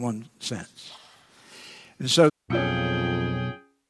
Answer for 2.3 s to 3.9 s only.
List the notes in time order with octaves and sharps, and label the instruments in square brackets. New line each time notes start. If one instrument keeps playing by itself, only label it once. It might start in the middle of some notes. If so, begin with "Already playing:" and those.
[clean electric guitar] B1 [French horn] F2 [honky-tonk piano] C#4 F4 C#7 [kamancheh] G#4 G5